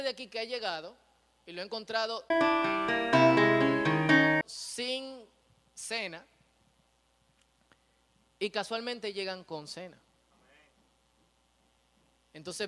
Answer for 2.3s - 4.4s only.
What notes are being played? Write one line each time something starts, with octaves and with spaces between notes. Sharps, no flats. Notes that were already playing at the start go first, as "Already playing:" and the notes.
Already playing: E4
D4
G3
A#3
C3 E4
G#3
C#4
D#3
C#4 D#4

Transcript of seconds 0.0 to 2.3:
de aquí que ha llegado y lo he encontrado